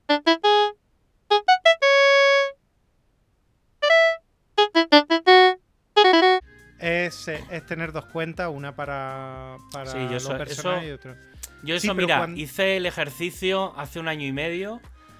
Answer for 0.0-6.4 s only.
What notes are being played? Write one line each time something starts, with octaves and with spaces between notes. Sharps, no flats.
D4
E4
G#4
G#4
F#5
E5
C#5
D5
E5
G#4
E4
D4
E4
F#4
G#4
F#4
E4
F#4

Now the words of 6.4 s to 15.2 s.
Es, tener dos cuentas, una para, para lo personal y otra. Yo eso, mira, hice el ejercicio hace un año y medio